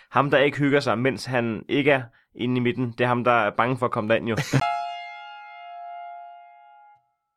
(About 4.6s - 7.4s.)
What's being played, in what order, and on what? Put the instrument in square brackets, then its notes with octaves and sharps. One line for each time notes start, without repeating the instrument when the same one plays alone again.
[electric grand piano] F5 G#5 E6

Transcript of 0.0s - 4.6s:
ham, der ikke hygger sig, mens han ikke er inde i midten, det er ham, der er bange for at komme derind jo.